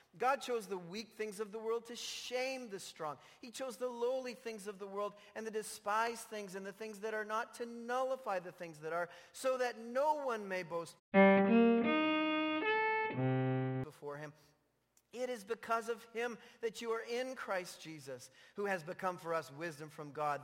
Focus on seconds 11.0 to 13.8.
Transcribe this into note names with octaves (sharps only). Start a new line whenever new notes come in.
G3
A#3
D#4
A4
C3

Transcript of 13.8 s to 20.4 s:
before him. It is because of him that you are in Christ Jesus, who has become for us wisdom from God.